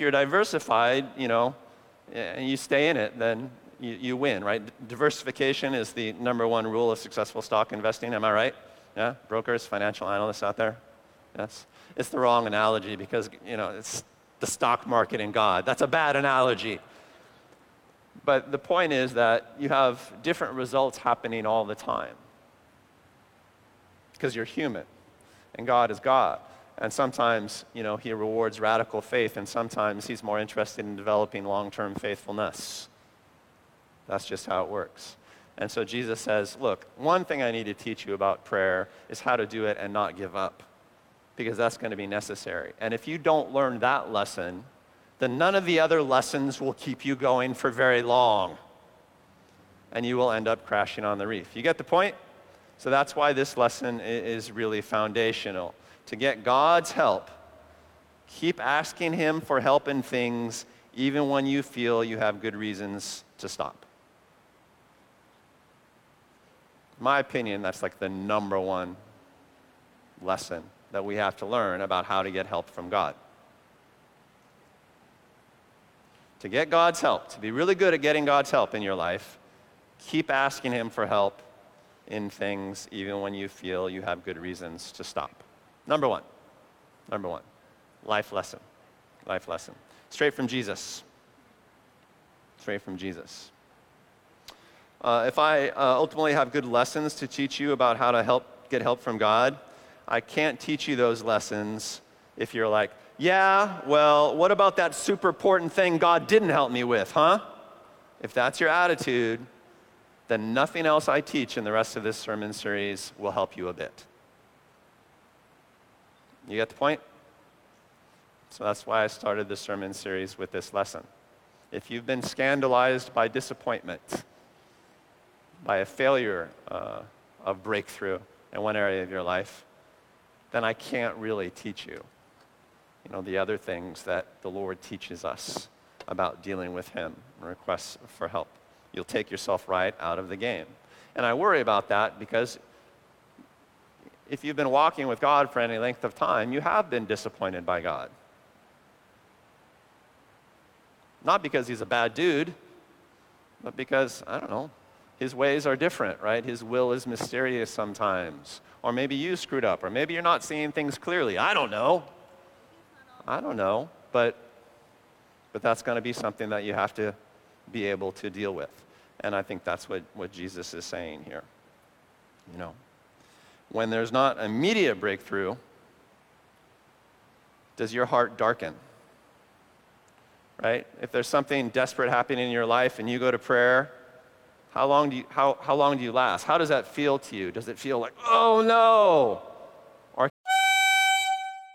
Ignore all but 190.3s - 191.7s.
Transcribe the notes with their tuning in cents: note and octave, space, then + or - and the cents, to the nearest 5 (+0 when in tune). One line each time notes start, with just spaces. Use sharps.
G5 -35